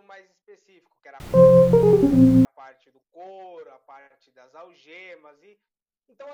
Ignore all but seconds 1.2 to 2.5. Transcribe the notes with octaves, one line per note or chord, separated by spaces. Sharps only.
C3 F3 C5
A#4
G#4
G4
C#4
A#2 F3 C4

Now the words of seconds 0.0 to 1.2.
mais específico, que era